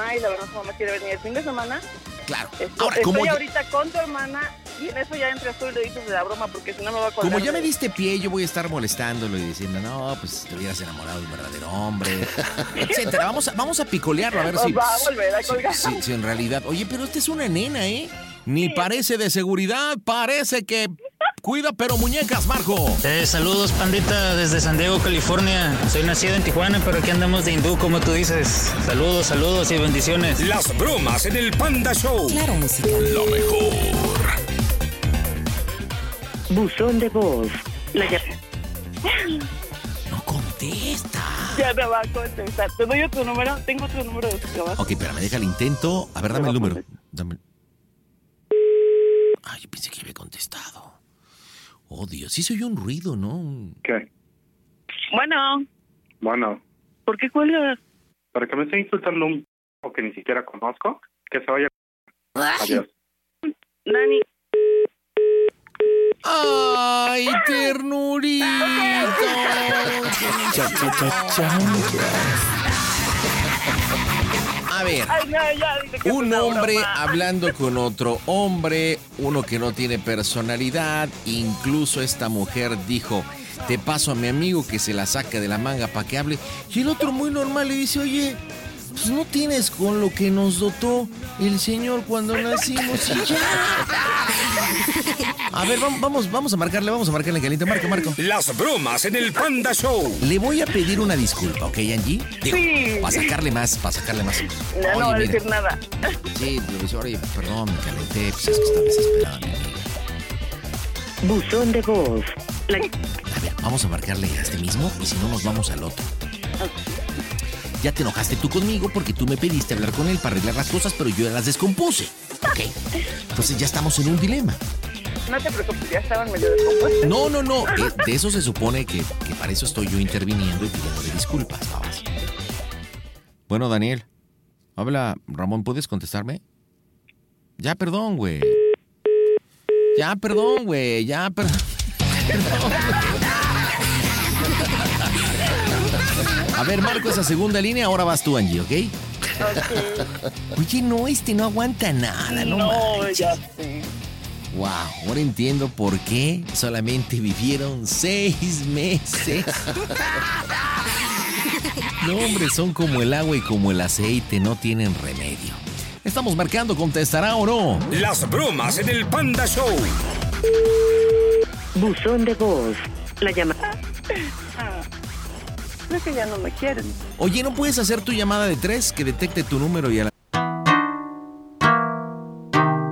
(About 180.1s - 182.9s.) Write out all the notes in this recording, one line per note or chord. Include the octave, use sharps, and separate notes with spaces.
E3 B3
D4 D#4 F#4 C5 D#5
E3 A#3 E4 F#4
C3 D#3 D#4 G4